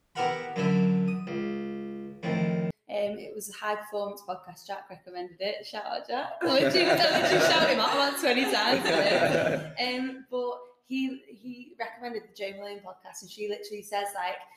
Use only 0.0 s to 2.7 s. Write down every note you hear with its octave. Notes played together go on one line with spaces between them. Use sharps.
B3 E4 G4 A#4 F#5 B5
F#2 D3 F#3 E4 E5
D#6
C#2
F2 A2 D#3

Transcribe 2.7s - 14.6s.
Um, it was a high performance podcast. Jack recommended it. Shout out, Jack. I literally, I literally shout him out about twenty times. Um, but he he recommended the Jo Malone podcast, and she literally says like,